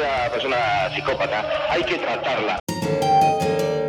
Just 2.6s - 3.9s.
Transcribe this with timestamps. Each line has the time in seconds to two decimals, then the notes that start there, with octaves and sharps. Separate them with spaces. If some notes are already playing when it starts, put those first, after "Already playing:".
2.68 A#5
2.82 D#2 D3 G3 A#3 A5
3.02 G5
3.21 D#5
3.40 D#2 D3 G3 A#3 D#5
3.59 D5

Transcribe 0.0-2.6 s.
una persona psicópata, hay que tratarla,